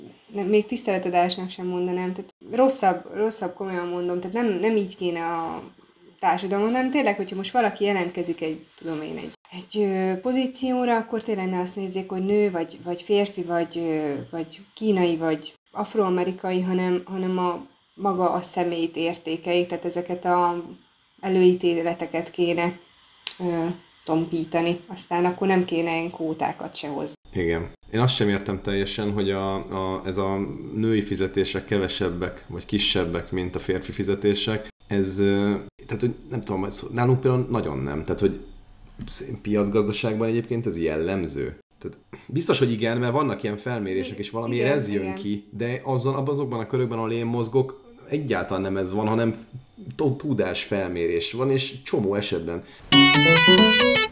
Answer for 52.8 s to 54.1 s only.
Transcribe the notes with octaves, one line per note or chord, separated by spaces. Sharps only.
C#3 F#4
D3 A4
E3
B4
F#3
A3 B4
B3 C#5
A4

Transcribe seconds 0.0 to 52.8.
nem, még tiszteletadásnak sem mondanám. Tehát rosszabb, rosszabb komolyan mondom, tehát nem, nem így kéne a társadalom, hanem tényleg, hogyha most valaki jelentkezik egy, tudom én, egy egy pozícióra, akkor tényleg ne azt nézzék, hogy nő, vagy, vagy férfi, vagy, vagy kínai, vagy afroamerikai, hanem, hanem a maga a személyt értékei, tehát ezeket a előítéleteket kéne ö, tompítani, aztán akkor nem kéne ilyen kótákat se hozni. Igen. Én azt sem értem teljesen, hogy a, a, ez a női fizetések kevesebbek, vagy kisebbek, mint a férfi fizetések. Ez, tehát, hogy nem tudom, ez, nálunk például nagyon nem. Tehát, hogy piacgazdaságban egyébként ez jellemző. Tehát biztos, hogy igen, mert vannak ilyen felmérések, és valami igen, ez jön igen. ki, de azon, azokban a körökben, ahol én mozgok, egyáltalán nem ez van, hanem tudás felmérés van, és csomó esetben.